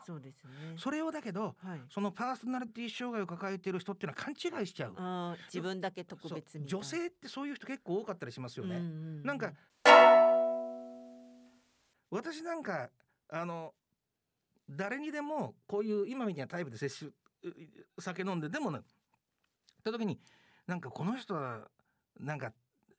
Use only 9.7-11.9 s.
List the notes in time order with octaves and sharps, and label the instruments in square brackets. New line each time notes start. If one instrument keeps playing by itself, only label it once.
[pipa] B3 F#4 E5 A#5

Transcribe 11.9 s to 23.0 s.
私なんかあの誰にでもこういう今みたいなタイプで接種う酒飲んででもねった時になんかこの人はなんか